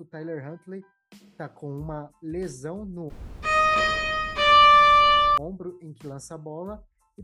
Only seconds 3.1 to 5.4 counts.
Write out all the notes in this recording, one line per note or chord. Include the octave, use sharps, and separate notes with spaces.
D#5
D#5
D5